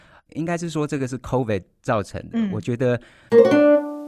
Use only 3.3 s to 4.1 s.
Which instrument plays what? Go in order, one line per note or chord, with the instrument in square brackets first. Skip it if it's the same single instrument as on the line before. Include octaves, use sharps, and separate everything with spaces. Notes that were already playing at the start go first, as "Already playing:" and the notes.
[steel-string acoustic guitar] A#3
C5
F#4
D4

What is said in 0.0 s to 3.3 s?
应该是说这个是 COVID 造成的，我觉得。